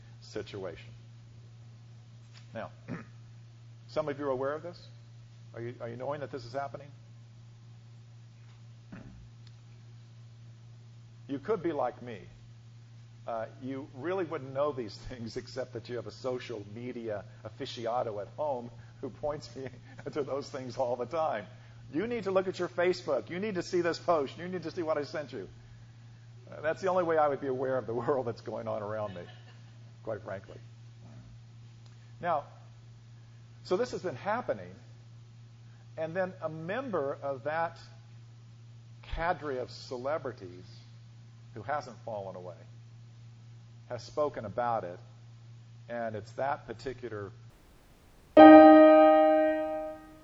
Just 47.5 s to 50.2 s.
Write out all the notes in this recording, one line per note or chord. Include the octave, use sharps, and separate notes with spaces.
D#4 G5